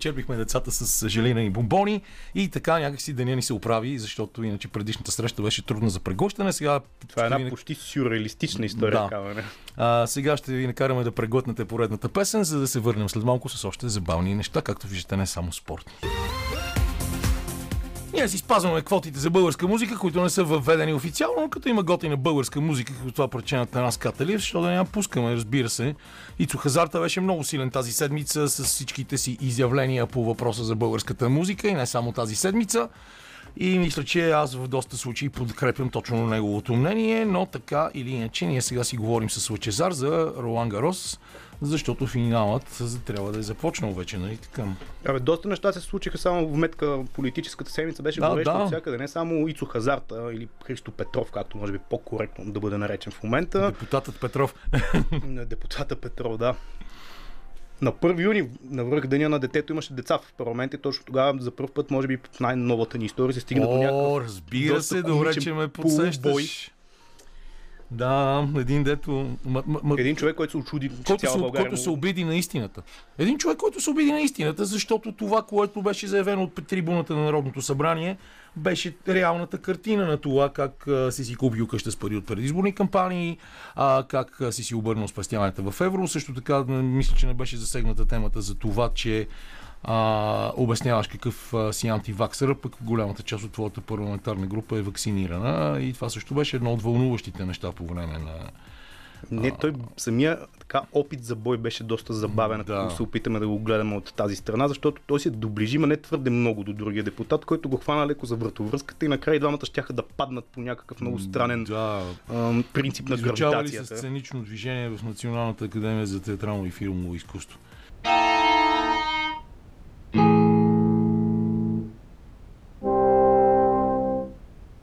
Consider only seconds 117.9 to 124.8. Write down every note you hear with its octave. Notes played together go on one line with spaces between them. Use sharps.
A#3 D#4 E4 A4 F5 G5 A#5 E7
A2 E3 G#4
C2 G3 C4 C5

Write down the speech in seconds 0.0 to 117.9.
черпихме децата с желина и бомбони и така някакси деня ни се оправи, защото иначе предишната среща беше трудна за прегощане. Сега Това е една ви- почти сюрреалистична история, Да. А, сега ще ви накараме да преглътнете поредната песен, за да се върнем след малко с още забавни неща, както виждате, не само спортни. Ние си спазваме квотите за българска музика, които не са въведени официално, но като има готина българска музика, като това преченът на нас Каталиев, защо да не я пускаме, разбира се. Ицо Хазарта беше много силен тази седмица с всичките си изявления по въпроса за българската музика и не само тази седмица. И мисля, че аз в доста случаи подкрепям точно неговото мнение, но така или иначе ние сега си говорим с Лъчезар за Ролан Гарос, защото финалът трябва да е започнал вече, нали така? Абе, доста неща се случиха само в метка политическата седмица беше Да, гореща да. от всякъде. Не само Ицо Хазарта или Христо Петров, както може би по-коректно да бъде наречен в момента. Депутатът Петров. на депутата Петров, да. На 1 юни, на връх деня на детето, имаше деца в парламента и точно тогава за първ път, може би в най-новата ни история, се стигна до О, някакъв разбира се, добре, че ме подсещаш. Да, един дето... Ма, ма, един човек, който се очуди, че който цяла се, България който му- се обиди на истината. Един човек, който се обиди на истината, защото това, което беше заявено от трибуната на Народното събрание, беше реалната картина на това как а, си си купил къща с пари от предизборни кампании, а, как а, си си обърнал спестяванията в евро. Също така, м, мисля, че не беше засегната темата за това, че а, обясняваш какъв а, си антиваксър, пък голямата част от твоята парламентарна група е вакцинирана. И това също беше едно от вълнуващите неща по време на, Не, той самия така опит за бой беше доста забавен, Да. ако се опитаме да го гледаме от тази страна, защото той се доближи, ма не твърде много до другия депутат, който го хвана леко за вратовръзката и накрая и двамата щяха да паднат по някакъв много странен Да, ам, принцип на Изучавали с гравитацията. сценично движение в Националната академия за театрално и филмово изкуство.